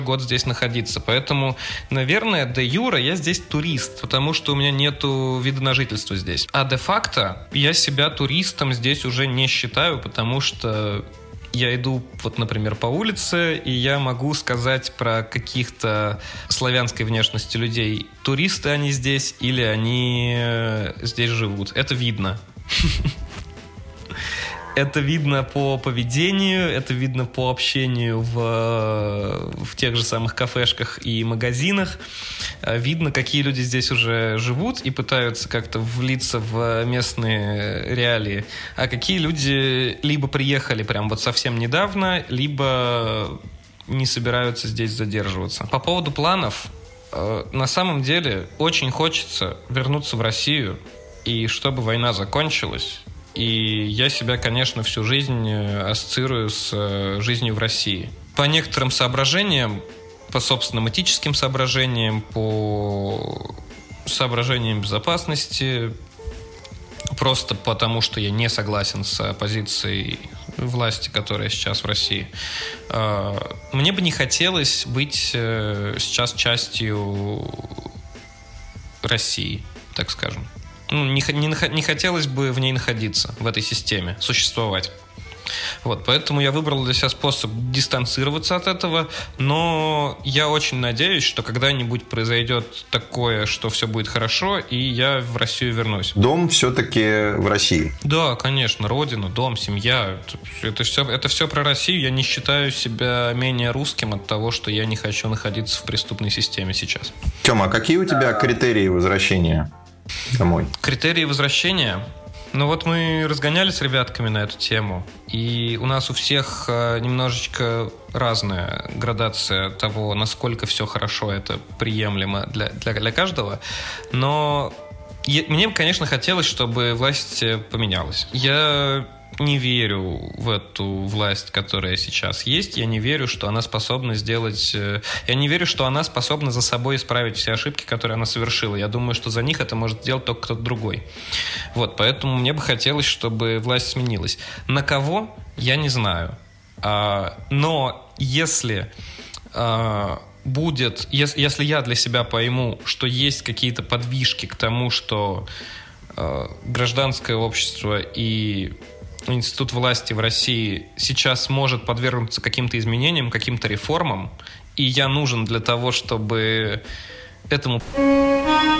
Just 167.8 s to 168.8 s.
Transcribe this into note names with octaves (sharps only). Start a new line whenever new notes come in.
C#4
D#4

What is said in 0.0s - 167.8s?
год здесь находиться. Поэтому, наверное, де юра я здесь турист, потому что у меня нету вида на жительство здесь. А де-факто я себя туристом здесь уже не считаю, потому что я иду, вот, например, по улице, и я могу сказать про каких-то славянской внешности людей, туристы они здесь или они э, здесь живут. Это видно. Это видно по поведению, это видно по общению в, в тех же самых кафешках и магазинах. Э, видно, какие люди здесь уже живут и пытаются как-то влиться в местные реалии. А какие люди либо приехали прям вот совсем недавно, либо не собираются здесь задерживаться. По поводу планов, э, на самом деле очень хочется вернуться в Россию, и чтобы война закончилась, и я себя, конечно, всю жизнь э, ассоциирую с э, жизнью в России. По некоторым соображениям, по собственным этическим соображениям, по соображениям безопасности, просто потому, что я не согласен с позицией власти, которая сейчас в России. Э, мне бы не хотелось быть сейчас частью России, так скажем ну, не, не, не хотелось бы в ней находиться, в этой системе, существовать. Вот, поэтому я выбрал для себя способ дистанцироваться от этого, но я очень надеюсь, что когда-нибудь произойдет такое, что все будет хорошо, и я в Россию вернусь. Дом все-таки в России? Да, конечно, родина, дом, семья, это все, это все про Россию. Я не считаю себя менее русским от того, что я не хочу находиться в преступной системе сейчас. Тема, а какие у тебя критерии возвращения? Домой? Критерии возвращения. Ну вот мы разгонялись с ребятками на эту тему, и у нас у всех э, немножечко разная градация того, насколько все хорошо, это приемлемо для, для, для каждого. Но мне, конечно, хотелось, чтобы власть поменялась. Я не верю в эту власть, которая сейчас есть. Я не верю, что она способна сделать... Э, я не верю, что она способна за собой исправить все ошибки, которые она совершила. Я думаю, что за них это может сделать только кто-то другой. Вот, поэтому мне бы хотелось, чтобы власть сменилась. На кого? Я не знаю. А, но если а, будет... Если я для себя пойму, что есть какие-то подвижки к тому, что а, гражданское общество и институт власти в России сейчас может подвергнуться каким-то изменениям, каким-то реформам, и я нужен для того, чтобы этому